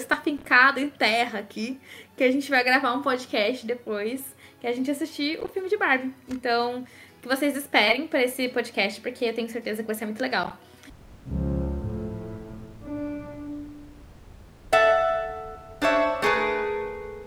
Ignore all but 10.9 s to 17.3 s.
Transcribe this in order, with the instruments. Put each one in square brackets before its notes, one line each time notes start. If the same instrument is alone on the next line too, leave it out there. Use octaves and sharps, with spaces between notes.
[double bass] C#2 F3
A2
D4
[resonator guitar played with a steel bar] A4 E5 F#5
D4 C5 C#5 E5
A3 G#4 A#4 B4